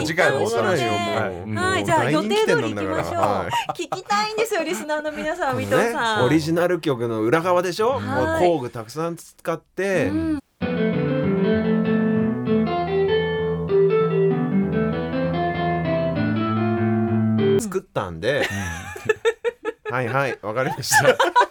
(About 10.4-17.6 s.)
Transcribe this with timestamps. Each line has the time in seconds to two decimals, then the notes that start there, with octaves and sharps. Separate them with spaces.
10.62 F2 B3
10.77 A3
10.93 D3 B3
11.08 C4
11.23 F2 G3
11.37 G3
11.44 A3
11.54 F2
11.64 A3
11.85 B2 A3
12.16 B2
12.47 E2 A3
12.67 F4
12.77 E2
12.87 G4
13.08 E2 A4
13.39 E2
13.69 E3 G4
13.90 A4
14.00 E3
14.10 G4
14.31 D3 B3
14.52 G3
14.62 E2
14.73 A3
14.92 E3 B3
15.13 C4
15.23 E2
15.34 F4
15.54 E2 F4
15.85 C3 E4
16.15 A2 D4
16.36 E4
16.46 A2
16.57 F4
16.77 A2
17.08 A2
17.38 D3 G4